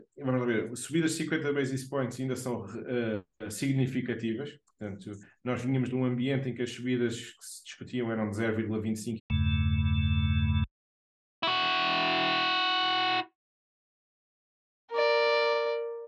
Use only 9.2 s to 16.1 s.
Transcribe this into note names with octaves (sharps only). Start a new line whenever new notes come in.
E2 G2 C#3 A3
E4 F#4
A#4 D5